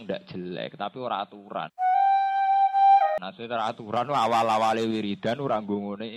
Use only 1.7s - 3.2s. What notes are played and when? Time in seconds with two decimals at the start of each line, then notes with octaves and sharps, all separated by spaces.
1.79 F#5
1.93 G5
2.71 G5
3.01 D#5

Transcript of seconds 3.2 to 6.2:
Nah, aturan awal-awale wiridan ora nggone